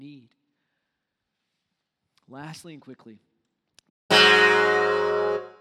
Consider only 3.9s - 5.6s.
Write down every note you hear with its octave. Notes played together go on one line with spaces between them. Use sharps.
G#2 F#3 G#3